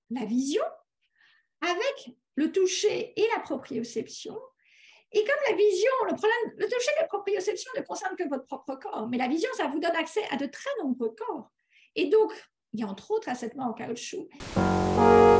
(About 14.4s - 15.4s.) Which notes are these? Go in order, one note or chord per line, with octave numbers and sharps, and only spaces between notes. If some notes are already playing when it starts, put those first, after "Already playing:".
F#1
A#3 G#4 A#4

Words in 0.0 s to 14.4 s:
la vision avec le toucher et la proprioception. Et comme la vision, le problème, le toucher et la proprioception ne concernent que votre propre corps, mais la vision, ça vous donne accès à de très nombreux corps. Et donc, il y a entre autres main en caoutchouc.